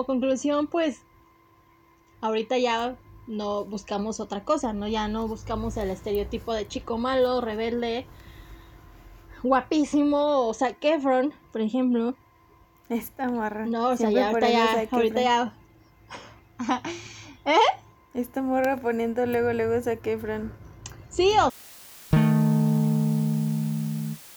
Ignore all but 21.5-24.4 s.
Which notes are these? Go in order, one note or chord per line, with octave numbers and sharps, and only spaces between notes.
D#3 A3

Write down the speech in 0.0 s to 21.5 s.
conclusión, pues, ahorita ya no buscamos otra cosa, ¿no? Ya no buscamos el estereotipo de chico malo, rebelde, guapísimo, o sea, Kefron, por ejemplo. Esta morra. No, o sea, ya, ahorita ya, ahorita ya. ¿Eh? Esta morra poniendo luego, luego a Kefron. Sí, o